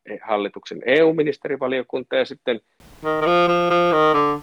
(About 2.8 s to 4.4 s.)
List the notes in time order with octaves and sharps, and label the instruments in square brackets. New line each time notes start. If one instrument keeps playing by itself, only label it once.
[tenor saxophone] D#3
D#3
F3
F3
F3
D#3
D3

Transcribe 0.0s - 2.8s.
hallituksen EU-ministerivaliokunta ja sitten